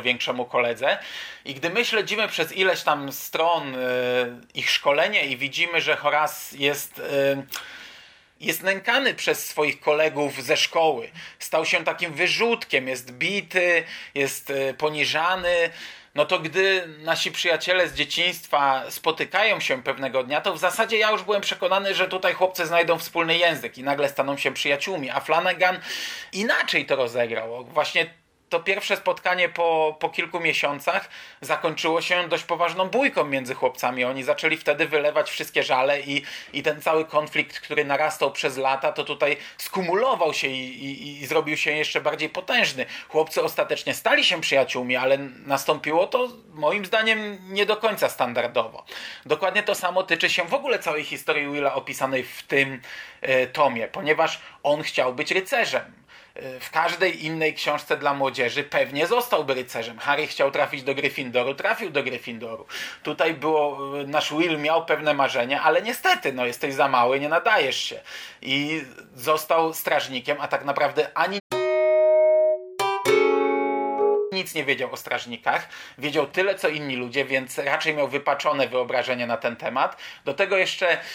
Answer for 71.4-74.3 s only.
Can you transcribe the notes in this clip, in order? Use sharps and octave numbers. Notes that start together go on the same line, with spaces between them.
D#4 F#4
G4 B5
A3 C#4 F#4 G#4 A4
G#4 A#4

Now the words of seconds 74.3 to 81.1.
nic nie wiedział o strażnikach. Wiedział tyle, co inni ludzie, więc raczej miał wypaczone wyobrażenie na ten temat. Do tego jeszcze